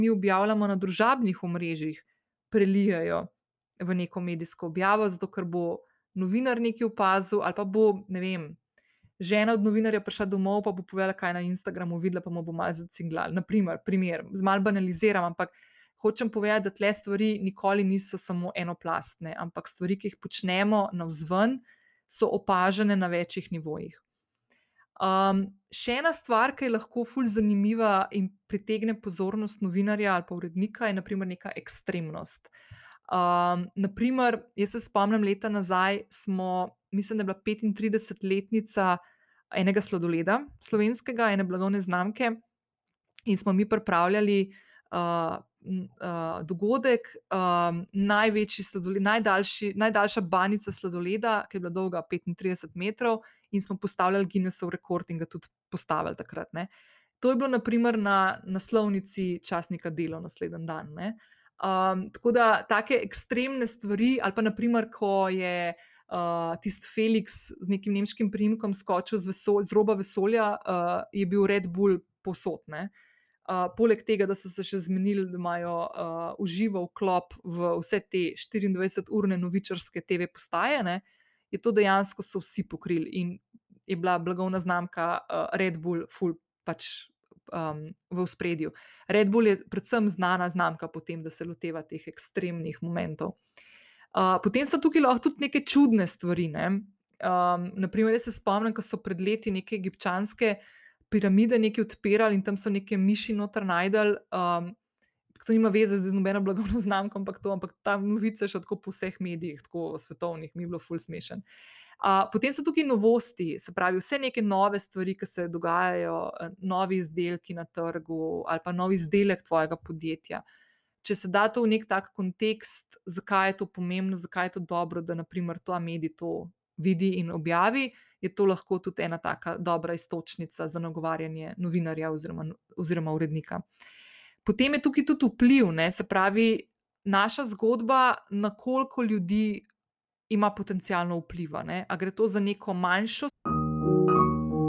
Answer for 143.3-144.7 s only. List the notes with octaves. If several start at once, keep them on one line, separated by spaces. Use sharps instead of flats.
D#2 D#6
D#3 F#3
D#6
D#2 C#6
D#3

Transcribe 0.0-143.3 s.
mi objavljamo na družabnih omrežjih, prelijajo v neko medijsko objavo, zato ker bo novinar nekaj opazil, ali pa bo, ne vem, žena od novinarja prišla domov, pa bo povedala, kaj na Instagramu videla, pa mu bo malo zacinglala. Naprimer, primer, malo banaliziram, ampak hočem povedati, da tle stvari nikoli niso samo enoplastne, ampak stvari, ki jih počnemo na vzven, so opažene na večjih nivojih. Um, še ena stvar, ki je lahko fulj zanimiva in pritegne pozornost novinarja ali pa urednika, je naprimer neka ekstremnost. Um, naprimer, jaz se spomnim leta nazaj, smo mislim, da je bila 35-letnica enega sladoleda, slovenskega, ene blagovne znamke, in smo mi pripravljali uh, uh, dogodek, um, največji sladoled, najdaljši, najdaljša banica sladoleda, ki je bila dolga 35 metrov, in smo postavljali Guinnessov rekord in ga tudi postavili takrat. Ne. To je bilo naprimer na naslovnici časnika Delo naslednji dan. Um, tako da take ekstremne stvari, ali pa naprimer, ko je uh, tisti Felix z nekim nemškim primkom skočil z, vesol, z roba vesolja, uh, je bil Red Bull posodne. Uh, poleg tega, da so se še zmenili, da imajo uh, užival klop v vse te 24-urne novičarske TV postaje, ne, je to dejansko so vsi pokrili in je bila blagovna znamka uh, Red Bull, full pač um, v spredju. Red Bull je predvsem znana znamka po tem, da se loteva teh ekstremnih momentov. Uh, potem so tukaj lahko tudi neke čudne stvari. Ne? Um, naprimer, jaz se spomnim, ko so pred leti neke egipčanske piramide nekaj odpirali in tam so neke miši noter najdel. Um, To nima veze z nobeno blagovno znamko, ampak, to, ampak ta novica je še tako po vseh medijih, tako svetovnih, mi je bilo ful smešen. Uh, potem so tukaj novosti, se pravi, vse neke nove stvari, ki se dogajajo, eh, novi izdelki na trgu ali pa nov izdelek tvojega podjetja. Če se da to v nek tak kontekst, zakaj je to pomembno, zakaj je to dobro, da naprimer to medij to vidi in objavi, je to lahko tudi ena taka dobra istočnica za nagovarjanje novinarja oziroma, oziroma urednika. Potem je tukaj tudi vpliv, ne, se pravi, naša zgodba, na koliko ljudi ima potencialno vpliva. Ne? A gre to za neko manjšo